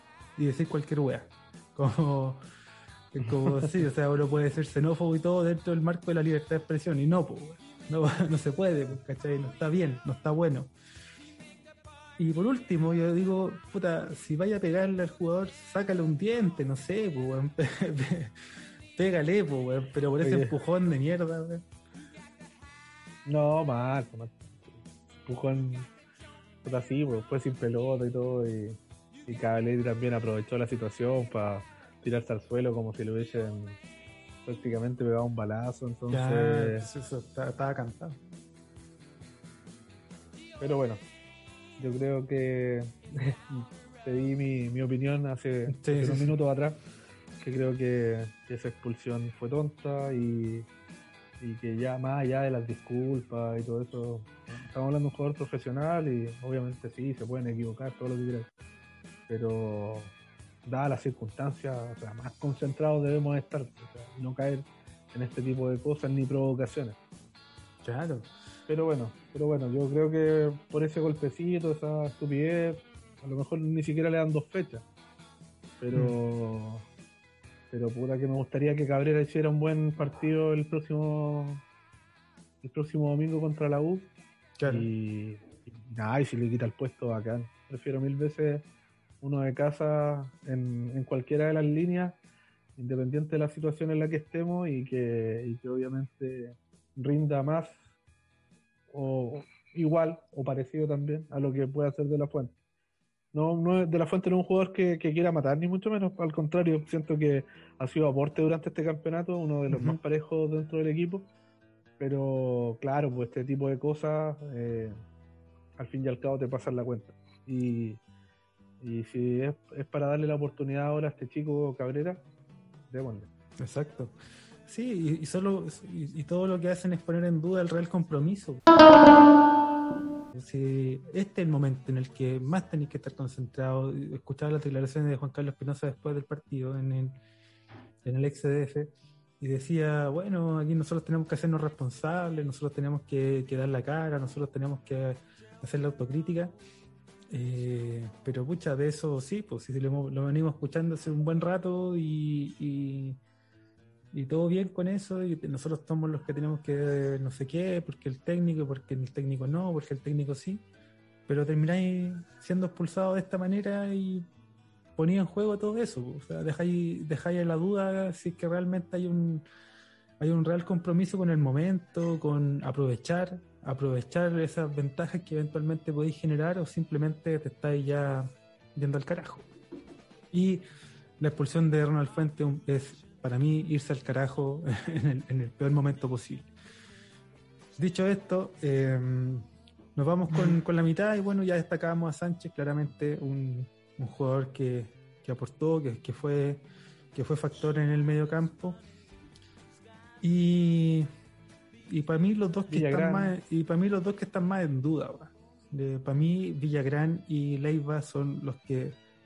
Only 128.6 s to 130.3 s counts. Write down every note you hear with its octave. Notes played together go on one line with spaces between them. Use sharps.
E4
D#4
D4
D4